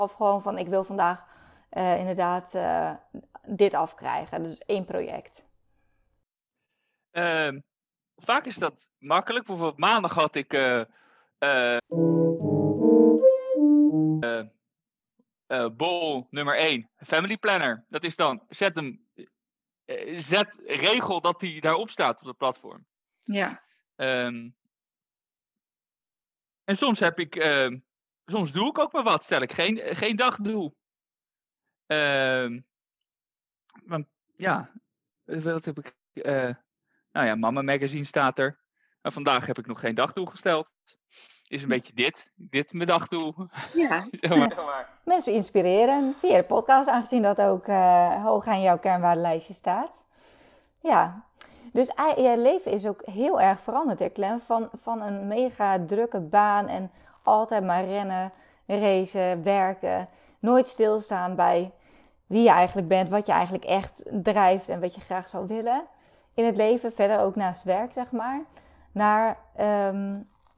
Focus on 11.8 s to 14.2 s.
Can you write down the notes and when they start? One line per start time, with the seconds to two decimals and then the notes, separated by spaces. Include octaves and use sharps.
11.93 C#3 E3 D4 E4 B4
12.40 G#2 D3 D#3 G3 G#3
12.78 G3 A3 A#3 D#4 A#4 B4
13.20 C5
13.56 D4
13.89 D#3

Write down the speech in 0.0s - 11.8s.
of gewoon van, ik wil vandaag uh, inderdaad uh, dit afkrijgen. Dus één project. Ehm, vaak is dat makkelijk. Bijvoorbeeld maandag had ik